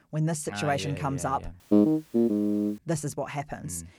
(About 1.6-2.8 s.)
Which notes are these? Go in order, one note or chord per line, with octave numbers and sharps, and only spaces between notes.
G#2
D#3
A#2
G#2